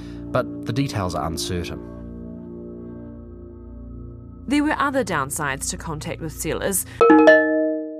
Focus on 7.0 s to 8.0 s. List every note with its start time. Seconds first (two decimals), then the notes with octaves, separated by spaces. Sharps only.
7.01 A#4
7.10 D#4
7.18 A#4
7.27 D#5